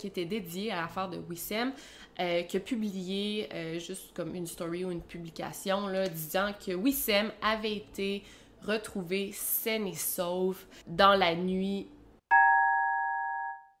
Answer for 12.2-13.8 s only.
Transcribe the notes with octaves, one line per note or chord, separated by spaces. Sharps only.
G5 A#5 G#6